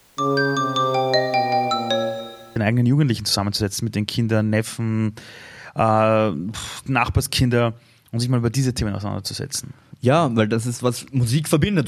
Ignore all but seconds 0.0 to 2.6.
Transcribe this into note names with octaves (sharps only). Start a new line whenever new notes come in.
C#3 D6
G6
C3 D6
D6
G5
D#5
B2 G5
G5
A#2 E6
C#5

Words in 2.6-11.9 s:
den eigenen Jugendlichen zusammenzusetzen, mit den Kindern, Neffen, äh, Nachbarskinder und sich mal über diese Themen auseinanderzusetzen. Ja, weil das ist was, Musik verbindet